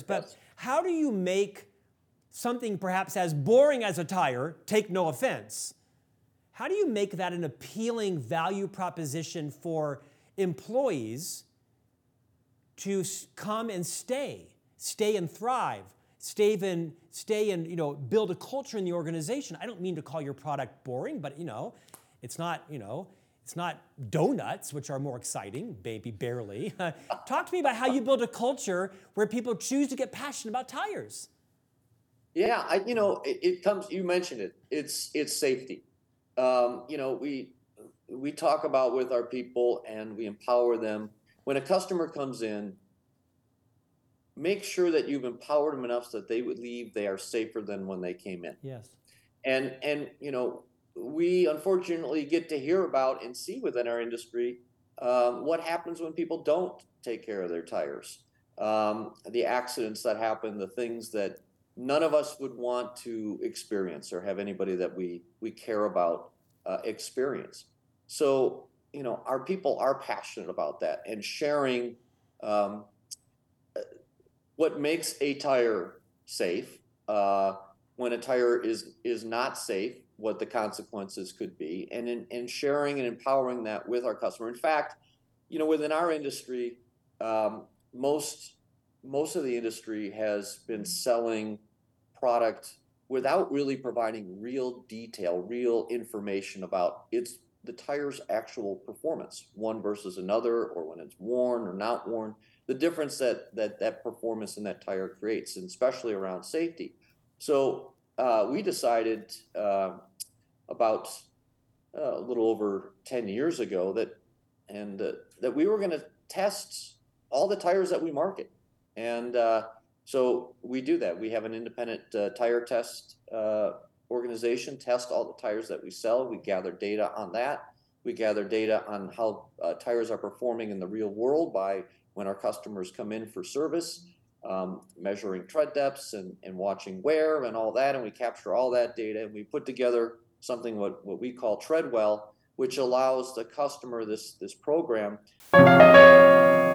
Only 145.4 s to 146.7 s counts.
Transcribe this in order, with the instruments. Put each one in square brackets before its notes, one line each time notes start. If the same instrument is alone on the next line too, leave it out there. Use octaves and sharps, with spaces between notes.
[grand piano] F3 C#5
C3
F5
D#5
C#5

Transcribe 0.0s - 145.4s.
But yes. how do you make something perhaps as boring as a tire, take no offense, how do you make that an appealing value proposition for employees to come and stay, stay and thrive, stay and stay and you know build a culture in the organization? I don't mean to call your product boring, but you know, it's not you know it's not donuts, which are more exciting, maybe barely. Talk to me about how you build a culture where people choose to get passionate about tires. Yeah, I, you know, it, it comes. You mentioned it. It's it's safety. Um, you know, we we talk about with our people and we empower them. When a customer comes in, make sure that you've empowered them enough so that they would leave they are safer than when they came in. Yes. And and you know, we unfortunately get to hear about and see within our industry um, what happens when people don't take care of their tires, um, the accidents that happen, the things that none of us would want to experience or have anybody that we we care about uh, experience. So you know, our people are passionate about that and sharing um, what makes a tire safe. Uh, when a tire is is not safe, what the consequences could be, and in, in sharing and empowering that with our customer. In fact, you know, within our industry, um, most most of the industry has been selling product without really providing real detail, real information about its the tire's actual performance, one versus another, or when it's worn or not worn, the difference that that that performance in that tire creates, and especially around safety. So uh, we decided uh, about uh, a little over ten years ago that and uh, that we were going to test all the tires that we market, and uh, so we do that. We have an independent uh, tire test organization test all the tires that we sell. We gather data on that. We gather data on how uh, tires are performing in the real world by when our customers come in for service, um, measuring tread depths and, and watching wear and all that. And we capture all that data and we put together something what, what we call Treadwell, which allows the customer this, this program